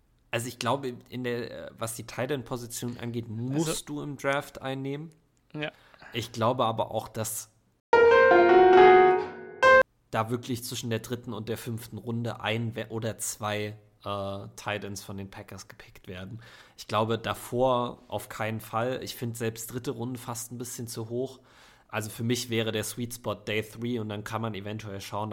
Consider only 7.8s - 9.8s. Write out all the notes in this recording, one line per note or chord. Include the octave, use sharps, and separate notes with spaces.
A#4
C5
F4
F#4
F#4
G#4
C5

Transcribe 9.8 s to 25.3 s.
da wirklich zwischen der dritten und der fünften Runde ein oder zwei äh, Titans von den Packers gepickt werden. Ich glaube davor auf keinen Fall. Ich finde selbst dritte Runde fast ein bisschen zu hoch. Also für mich wäre der Sweet Spot Day 3 und dann kann man eventuell schauen,